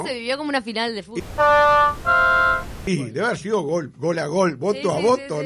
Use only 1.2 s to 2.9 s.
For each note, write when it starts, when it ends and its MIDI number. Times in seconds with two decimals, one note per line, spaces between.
1.39 1.86 62
1.39 1.86 74
2.06 2.57 72
2.06 2.57 76
2.06 2.57 77